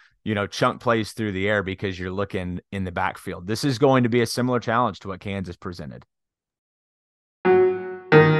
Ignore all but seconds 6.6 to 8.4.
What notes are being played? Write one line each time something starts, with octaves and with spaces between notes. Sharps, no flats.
F#3
D#3